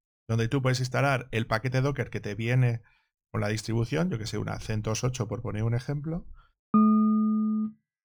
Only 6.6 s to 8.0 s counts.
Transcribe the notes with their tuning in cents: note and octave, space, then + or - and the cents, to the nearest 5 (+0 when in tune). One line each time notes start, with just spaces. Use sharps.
A3 -35 D#6 -30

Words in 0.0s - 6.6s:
donde tú puedes instalar el paquete Docker que te viene con la distribución, yo que sé, una CentOS 8 por poner un ejemplo,